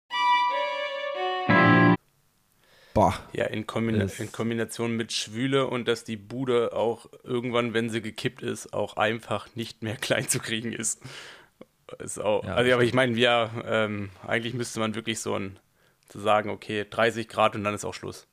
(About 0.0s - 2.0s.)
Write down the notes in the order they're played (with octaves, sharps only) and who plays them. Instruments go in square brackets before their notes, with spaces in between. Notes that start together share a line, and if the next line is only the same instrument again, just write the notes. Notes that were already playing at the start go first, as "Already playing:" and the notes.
[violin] B5 D6
C#5 D5
F#4
[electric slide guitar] A#2 F3 E4 [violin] D4 G4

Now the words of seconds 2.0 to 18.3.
Boah. Ja, in, Kombina in, Kombination mit Schwüle und dass die Bude auch irgendwann, wenn sie gekippt ist, auch einfach nicht mehr klein zu kriegen ist. ist auch, ja, also, aber ich meine, ja, ähm, eigentlich müsste man wirklich so ein, zu sagen, okay, 30 Grad und dann ist auch Schluss.